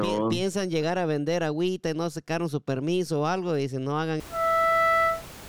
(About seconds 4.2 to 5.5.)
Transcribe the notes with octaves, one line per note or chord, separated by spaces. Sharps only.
E5